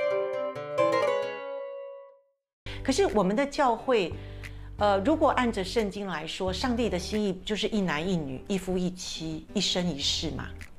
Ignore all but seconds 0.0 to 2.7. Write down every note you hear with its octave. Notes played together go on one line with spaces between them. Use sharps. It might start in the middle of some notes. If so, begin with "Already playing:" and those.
Already playing: D3 C5 D5
G3
C4
D3
E3 C5 D5
A#4 C5
G#3 D5
B4 C#5
C#4